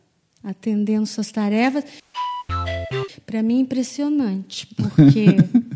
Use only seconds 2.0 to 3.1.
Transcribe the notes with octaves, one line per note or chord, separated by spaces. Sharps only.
B5
F2 E6
E5
C3 G4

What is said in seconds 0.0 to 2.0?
atendendo suas tarefas,